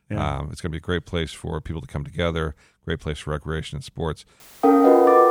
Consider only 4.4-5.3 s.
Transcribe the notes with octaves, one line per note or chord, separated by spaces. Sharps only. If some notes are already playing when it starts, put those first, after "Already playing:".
C#4 A4 A#4 F5 G5 D#6
F4 F#4 B4 D#5 F#5
D6 A6